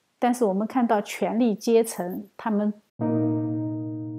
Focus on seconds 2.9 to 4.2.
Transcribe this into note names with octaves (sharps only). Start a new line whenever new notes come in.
A#2 A#3 D#4 A#4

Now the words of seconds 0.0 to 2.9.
但是我们看到权力阶层他们